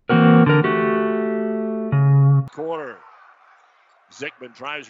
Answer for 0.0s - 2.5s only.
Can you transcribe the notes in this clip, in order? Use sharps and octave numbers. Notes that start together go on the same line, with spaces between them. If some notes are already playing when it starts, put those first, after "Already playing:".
E3 A#3 C4 F#4 A#4
D3 A#4
A3 F#4 G4
C#3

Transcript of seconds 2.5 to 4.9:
quarter. Zickman drives